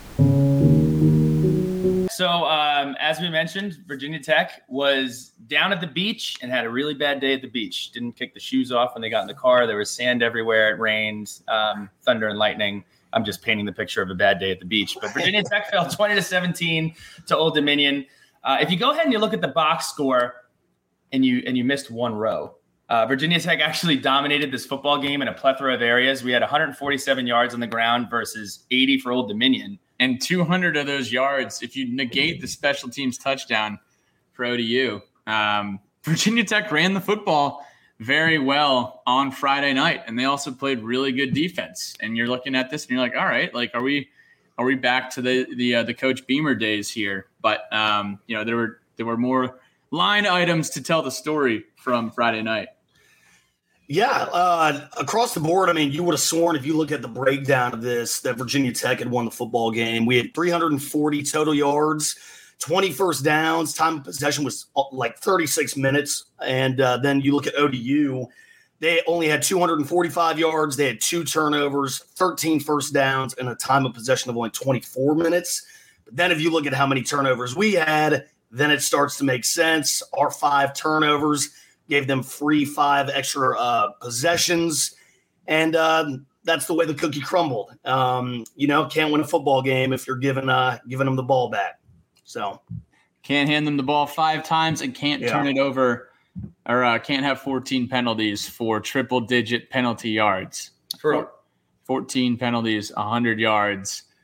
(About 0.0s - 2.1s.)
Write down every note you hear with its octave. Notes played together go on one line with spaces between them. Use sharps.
C#3
D#2
D#2
F#3
F#3